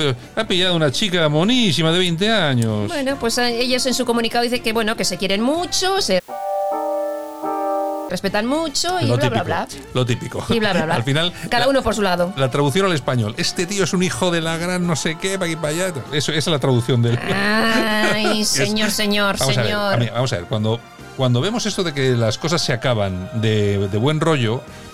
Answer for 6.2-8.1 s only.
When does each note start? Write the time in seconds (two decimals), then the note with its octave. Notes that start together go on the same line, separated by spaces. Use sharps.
6.28 D5 F#5 G5 A#5
6.71 D#4 A4 D5
7.42 D#4 G4 A4 D5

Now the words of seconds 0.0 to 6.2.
Pero ha pillado una chica monísima de 20 años. Bueno, pues eh, ellos en su comunicado dicen que bueno, que se quieren mucho, se